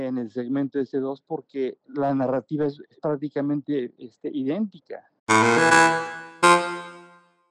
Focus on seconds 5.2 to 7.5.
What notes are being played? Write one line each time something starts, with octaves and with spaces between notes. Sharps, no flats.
A2
A#2
E3
E3
F3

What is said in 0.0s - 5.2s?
en el segmento S2 porque la narrativa es, prácticamente este, idéntica